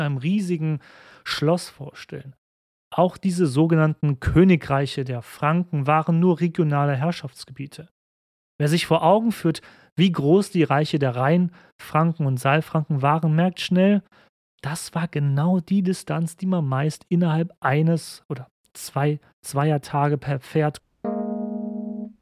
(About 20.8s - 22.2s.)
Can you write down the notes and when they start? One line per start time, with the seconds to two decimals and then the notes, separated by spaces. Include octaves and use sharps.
21.05 G#3 A#3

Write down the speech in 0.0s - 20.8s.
in einem riesigen Schloss vorstellen. Auch diese sogenannten Königreiche der Franken waren nur regionale Herrschaftsgebiete. Wer sich vor Augen führt, wie groß die Reiche der Rhein, Franken und Saalfranken waren, merkt schnell, das war genau die Distanz, die man meist innerhalb eines oder zwei Zweiertage per Pferd